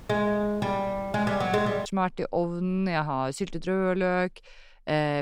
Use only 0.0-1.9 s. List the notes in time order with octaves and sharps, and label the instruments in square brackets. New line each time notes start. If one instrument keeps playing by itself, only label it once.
[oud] G#3
G3
G#3
G3
F#3
G#3
G3